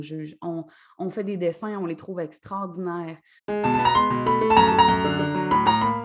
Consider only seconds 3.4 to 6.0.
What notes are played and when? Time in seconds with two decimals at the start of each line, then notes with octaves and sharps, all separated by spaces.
3.48 G#3
3.64 B2 A5
3.74 A5
3.79 B3
3.85 A#5
3.95 G#3 C6
4.10 B2
4.26 A3 B5
4.41 A3
4.50 A5
4.57 F#2 A#5
4.67 A5
4.72 A3
4.79 A#5
4.88 F#2
5.04 D3
5.19 D3
5.35 F#3
5.51 A2 B5
5.66 A2 A#5
5.81 A#3 B5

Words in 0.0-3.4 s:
jugent. On, fait des dessins, on les trouve extraordinaires.